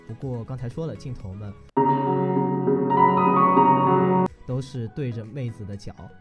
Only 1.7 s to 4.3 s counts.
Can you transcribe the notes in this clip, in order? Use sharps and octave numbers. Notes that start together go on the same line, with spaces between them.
C#3 A#5
F#3
C#3
C#3
A#5
F#3 B5
D#6
C#3
C#6
C#3 A#5
F#3